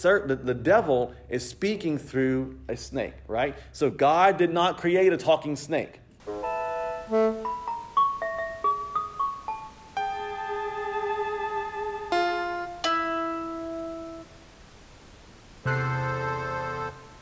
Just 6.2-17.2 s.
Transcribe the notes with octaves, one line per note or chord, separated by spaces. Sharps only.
G#2
B4 E5 A5
A3
B5
A#5
C#6
E5
E5
G#4
D#6
C#6
A5
G#4 G5 A5
F4
E4
E2 C3 A4 C5 F#6 C7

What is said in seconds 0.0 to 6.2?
the, the devil is speaking through a snake, right? So God did not create a talking snake,